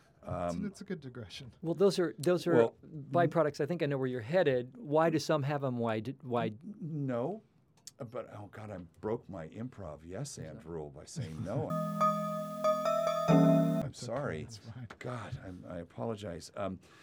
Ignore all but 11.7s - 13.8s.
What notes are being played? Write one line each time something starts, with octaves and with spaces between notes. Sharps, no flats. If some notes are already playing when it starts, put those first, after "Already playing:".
Already playing: E3 G#3 B3 D#5 D#6
D#5 D#6
D#5 D#6
E5 E6
D#5 D#6
E3 G3 A#3 C#4 E5 E6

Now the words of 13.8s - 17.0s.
I'm sorry. God, I'm, I apologize. Um,